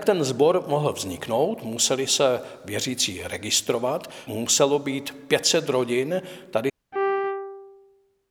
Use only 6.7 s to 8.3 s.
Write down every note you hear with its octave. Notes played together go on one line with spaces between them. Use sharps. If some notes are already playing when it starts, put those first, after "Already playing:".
G4